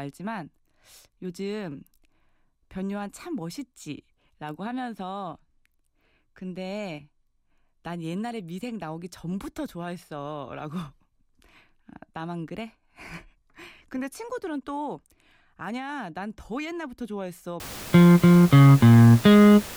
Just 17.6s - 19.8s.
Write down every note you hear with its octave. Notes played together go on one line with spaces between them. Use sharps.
F3
F3
C#3
A#2
G#3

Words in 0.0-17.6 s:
알지만 요즘 변요한 참 멋있지 라고 하면서 근데 난 옛날에 미생 나오기 전부터 좋아했어 라고. 아, 나만 그래? 근데 친구들은 또 아니야 난더 옛날부터 좋아했어.